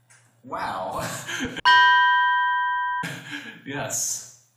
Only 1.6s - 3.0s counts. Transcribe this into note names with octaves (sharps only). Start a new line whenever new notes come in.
B5 G6 A#6 G7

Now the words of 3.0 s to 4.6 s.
yes.